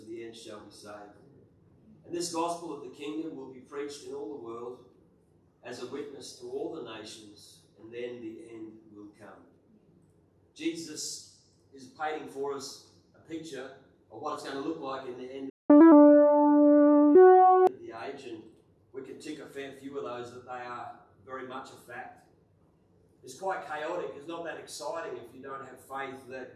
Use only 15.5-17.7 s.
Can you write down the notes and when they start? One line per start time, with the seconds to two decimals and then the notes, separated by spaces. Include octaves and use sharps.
15.70 D4
15.80 E4
15.92 D4
17.15 F#4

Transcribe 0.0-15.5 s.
to the end shall be saved. And this gospel of the kingdom will be preached in all the world as a witness to all the nations, and then the end will come. Jesus is painting for us a picture of what it's going to look like in the end